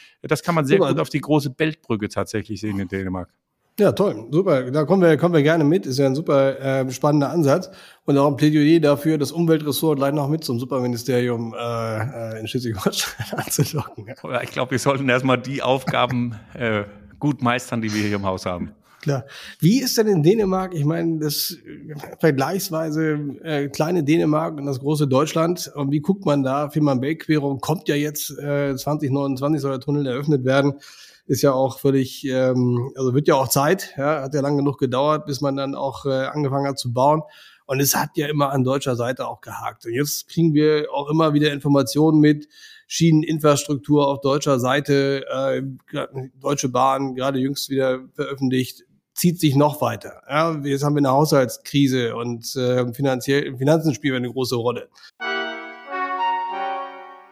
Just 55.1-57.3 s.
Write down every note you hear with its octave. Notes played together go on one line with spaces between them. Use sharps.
A#3 E4 G4 F#5
C#4 F#4
A#5
G3 C#4 F#4 G5